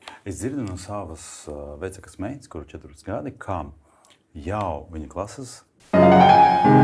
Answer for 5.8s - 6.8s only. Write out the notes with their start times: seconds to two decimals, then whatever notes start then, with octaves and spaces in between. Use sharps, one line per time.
5.93 F#2 C#3 F3 D#5
6.02 F5
6.12 F#5
6.20 G5
6.29 G#5
6.64 C3 D#3 G#3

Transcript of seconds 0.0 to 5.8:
Es dzirdu no savas vecākas meitas, kur ir 14 gadi, kam jau viņa klases